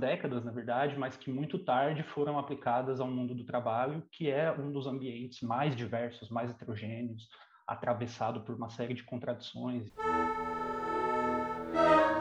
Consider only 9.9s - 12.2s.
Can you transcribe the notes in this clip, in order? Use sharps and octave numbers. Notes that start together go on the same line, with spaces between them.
E2 A4
E2
B2
B2
E2
E2
D#4 E5
D#5
C#5
A2